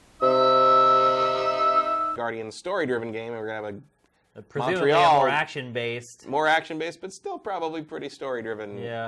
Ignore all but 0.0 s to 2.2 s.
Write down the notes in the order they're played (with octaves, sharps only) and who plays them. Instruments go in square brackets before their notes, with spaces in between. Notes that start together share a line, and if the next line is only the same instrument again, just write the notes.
[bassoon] C3 [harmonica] D#4 E5 E6